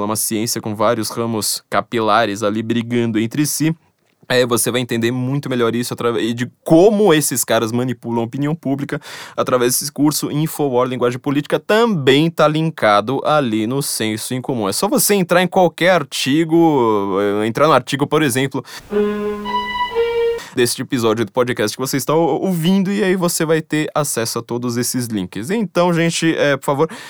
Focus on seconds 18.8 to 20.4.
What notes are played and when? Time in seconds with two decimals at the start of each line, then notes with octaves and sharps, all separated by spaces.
18.91 G#3
19.47 B5
19.93 A#4